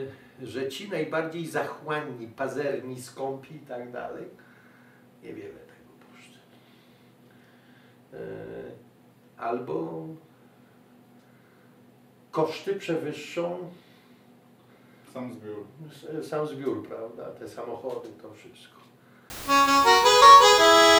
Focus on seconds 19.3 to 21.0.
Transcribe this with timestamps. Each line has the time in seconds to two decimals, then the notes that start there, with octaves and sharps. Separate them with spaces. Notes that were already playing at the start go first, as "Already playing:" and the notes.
19.48 C#4
19.66 C#4
19.85 F#4 A#4
20.04 G#4 B4
20.21 A#4 C#5
20.40 G#4 B4
20.59 E4 G#4